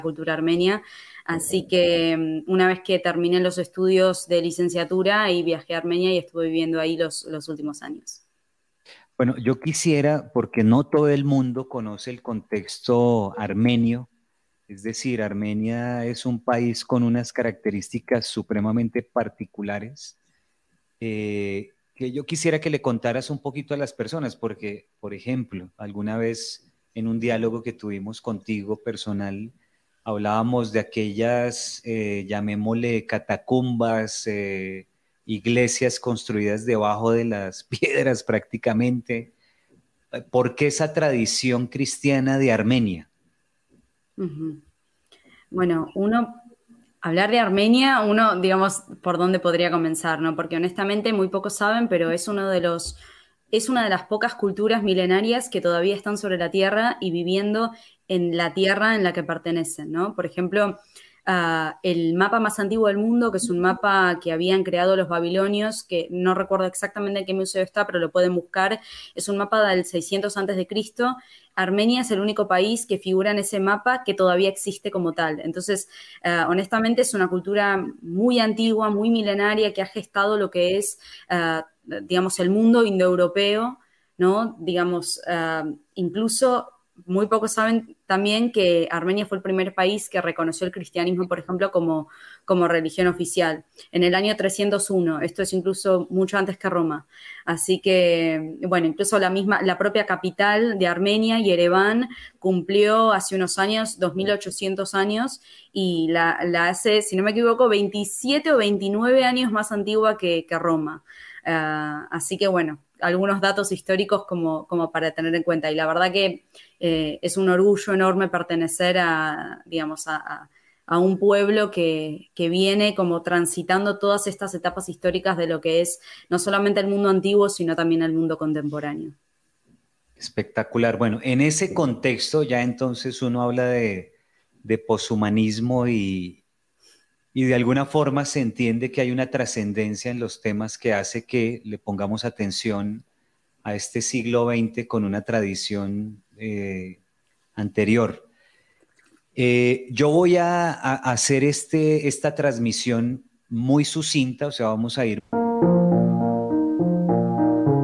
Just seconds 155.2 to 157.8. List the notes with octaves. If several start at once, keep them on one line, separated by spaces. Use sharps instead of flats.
A#3
F3
A#2
A#3
D#4
F3
A#2
D#4
C#3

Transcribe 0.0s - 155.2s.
cultura armenia. Así que mm, una vez que terminé los estudios de licenciatura, y viajé a Armenia y estuve viviendo ahí los, últimos años. Bueno, yo quisiera, porque no todo el mundo conoce el contexto armenio, es decir, Armenia es un país con unas características supremamente particulares, eh, que yo quisiera que le contaras un poquito a las personas, porque, por ejemplo, alguna vez en un diálogo que tuvimos contigo personal, hablábamos de aquellas, eh, llamémosle, catacumbas, eh, iglesias construidas debajo de las piedras prácticamente. ¿Por qué esa tradición cristiana de Armenia? Bueno, uno, hablar de Armenia, uno, digamos, por dónde podría comenzar, ¿no? Porque honestamente muy pocos saben, pero es uno de los es una de las pocas culturas milenarias que todavía están sobre la Tierra y viviendo en la Tierra en la que pertenecen, ¿no? Por ejemplo, ah, el mapa más antiguo del mundo, que es un mapa que habían creado los babilonios, que no recuerdo exactamente en qué museo está, pero lo pueden buscar, es un mapa del 600 antes de Cristo. Armenia es el único país que figura en ese mapa que todavía existe como tal. Entonces, ah, honestamente, es una cultura muy antigua, muy milenaria, que ha gestado lo que es ah, digamos, el mundo indoeuropeo, ¿no? Digamos, incluso muy pocos saben también que Armenia fue el primer país que reconoció el cristianismo, por ejemplo, como, como religión oficial. En el año 301, esto es incluso mucho antes que Roma. Así que, bueno, incluso la misma, la propia capital de Armenia, Yerevan, cumplió hace unos años, 2800 años, y la, hace, si no me equivoco, 27 o 29 años más antigua que, que Roma. Ah, así que bueno, algunos datos históricos como, como, para tener en cuenta. Y la verdad que eh, es un orgullo enorme pertenecer a, digamos, a, un pueblo que, viene como transitando todas estas etapas históricas de lo que es no solamente el mundo antiguo, sino también el mundo contemporáneo. Espectacular. Bueno, en ese contexto ya entonces uno habla de, de poshumanismo y, y de alguna forma se entiende que hay una trascendencia en los temas que hace que le pongamos atención a este siglo XX con una tradición eh, anterior. Eh, yo voy a, hacer este, esta transmisión muy sucinta, o sea, vamos a ir